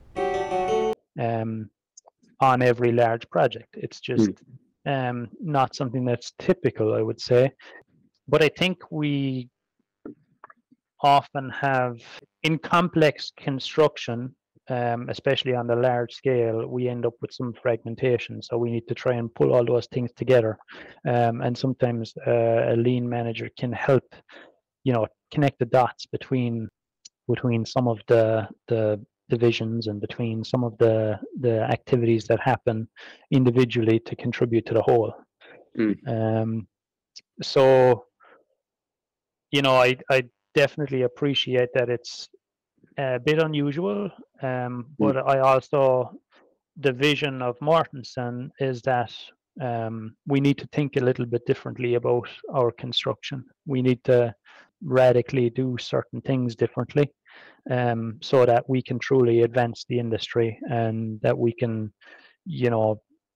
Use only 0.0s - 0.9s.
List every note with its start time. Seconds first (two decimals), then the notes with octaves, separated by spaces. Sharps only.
0.17 F#3 G4
0.34 D4
0.51 F#3 F#4
0.68 A3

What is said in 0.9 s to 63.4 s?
um, on every large project. It's just um, not something that's typical, I would say. But I think we often have in complex construction, um, especially on the large scale, we end up with some fragmentation. So we need to try and pull all those things together. Um, and sometimes uh, a lean manager can help, you know, connect the dots between between some of the the divisions and between some of the the activities that happen individually to contribute to the whole. Mm. Um, so, you know, I I definitely appreciate that it's a bit unusual, um, but I also the vision of Mortenson is that um, we need to think a little bit differently about our construction. We need to radically do certain things differently um, so that we can truly advance the industry and that we can, you know,